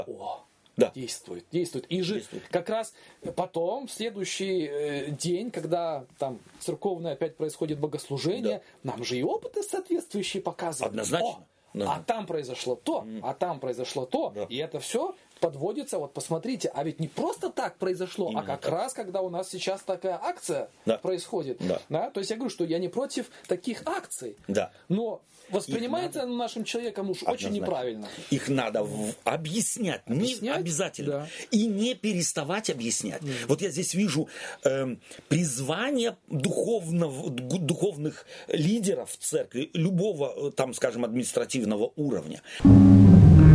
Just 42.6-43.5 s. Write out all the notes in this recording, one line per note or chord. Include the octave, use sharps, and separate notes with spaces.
G#2 G3 C#4
G2 F3 G3
F2 D3
D1 G#1 D#3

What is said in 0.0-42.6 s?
О, да. Действует, действует. И же действует. как раз потом, в следующий э, день, когда там церковное опять происходит богослужение, да. нам же и опыты соответствующие показывают. Однозначно. О, да. А там произошло то, а там произошло то, да. и это все подводится, вот посмотрите, а ведь не просто так произошло, Именно а как так. раз, когда у нас сейчас такая акция да. происходит. Да. Да? То есть я говорю, что я не против таких акций, да. но воспринимается надо... нашим человеком уж Однозначно. очень неправильно. Их надо в... объяснять, объяснять, не обязательно, да. и не переставать объяснять. Mm. Вот я здесь вижу э, призвание духовного, духовных лидеров церкви, любого, там, скажем, административного уровня,